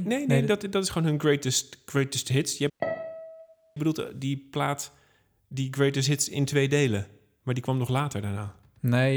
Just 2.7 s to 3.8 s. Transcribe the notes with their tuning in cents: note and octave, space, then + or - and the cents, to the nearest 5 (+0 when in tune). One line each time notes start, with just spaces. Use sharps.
E5 -30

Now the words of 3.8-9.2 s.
bedoelt die plaat, die greatest hits in twee delen. Maar die kwam nog later daarna. Nee,